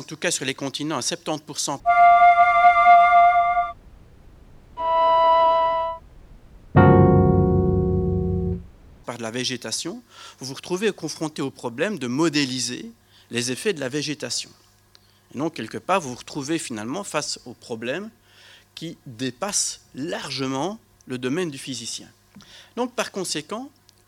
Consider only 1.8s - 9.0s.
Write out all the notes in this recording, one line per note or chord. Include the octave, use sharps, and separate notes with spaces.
F5 D6
E5 B5
G1 C#2 F#2 F3 F#4 A#4